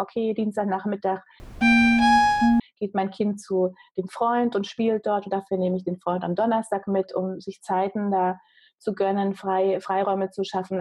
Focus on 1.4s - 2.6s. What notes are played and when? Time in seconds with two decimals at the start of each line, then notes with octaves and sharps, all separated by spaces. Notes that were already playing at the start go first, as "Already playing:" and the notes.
1.61 A#3 G5
2.00 G#5
2.41 A#3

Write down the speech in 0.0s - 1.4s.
okay, Dienstagnachmittag